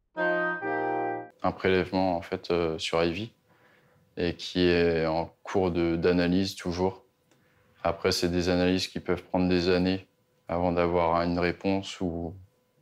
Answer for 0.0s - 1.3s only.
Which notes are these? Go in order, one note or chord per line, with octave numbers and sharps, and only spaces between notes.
F3 D#4
A#2 F3 D#4 G4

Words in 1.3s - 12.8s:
prélèvement en fait euh, sur Ivy et qui est en cours d'analyse toujours. Après, c'est des analyses qui peuvent prendre des années avant d'avoir une réponse ou,